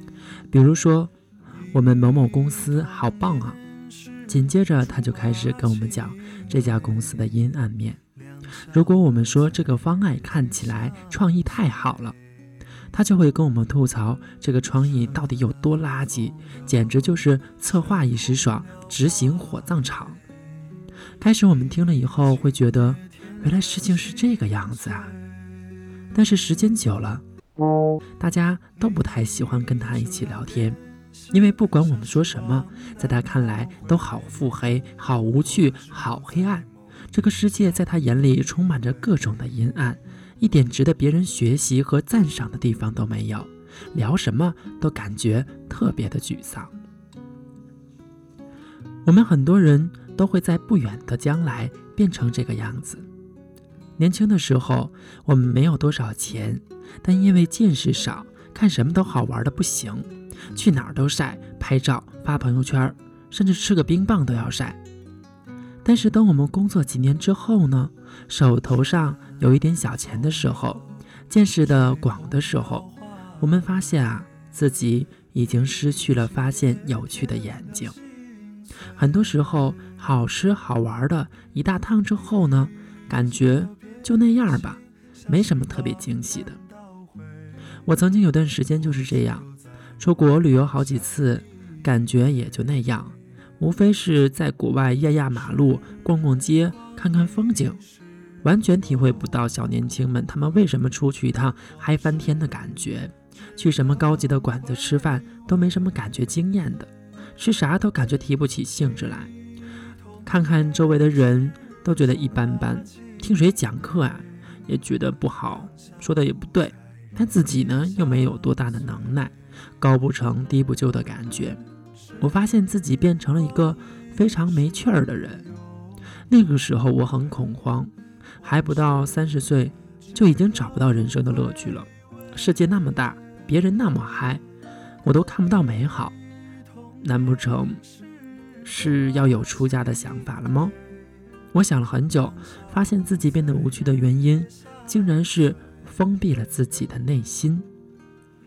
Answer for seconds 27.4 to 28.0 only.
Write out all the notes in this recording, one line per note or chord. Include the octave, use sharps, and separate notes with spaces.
D#3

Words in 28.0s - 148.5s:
大家都不太喜欢跟他一起聊天，因为不管我们说什么，在他看来都好腹黑、好无趣、好黑暗。这个世界在他眼里充满着各种的阴暗，一点值得别人学习和赞赏的地方都没有。聊什么都感觉特别的沮丧。我们很多人。都会在不远的将来变成这个样子。年轻的时候，我们没有多少钱，但因为见识少，看什么都好玩的不行，去哪儿都晒拍照发朋友圈，甚至吃个冰棒都要晒。但是等我们工作几年之后呢，手头上有一点小钱的时候，见识的广的时候，我们发现啊，自己已经失去了发现有趣的眼睛。很多时候，好吃好玩的一大趟之后呢，感觉就那样吧，没什么特别惊喜的。我曾经有段时间就是这样，出国旅游好几次，感觉也就那样，无非是在国外压压马路、逛逛街、看看风景，完全体会不到小年轻们他们为什么出去一趟嗨翻天的感觉，去什么高级的馆子吃饭都没什么感觉惊艳的。吃啥都感觉提不起兴致来，看看周围的人都觉得一般般，听谁讲课啊也觉得不好，说的也不对，但自己呢又没有多大的能耐，高不成低不就的感觉。我发现自己变成了一个非常没趣儿的人。那个时候我很恐慌，还不到三十岁就已经找不到人生的乐趣了。世界那么大，别人那么嗨，我都看不到美好。难不成是要有出家的想法了吗？我想了很久，发现自己变得无趣的原因，竟然是封闭了自己的内心。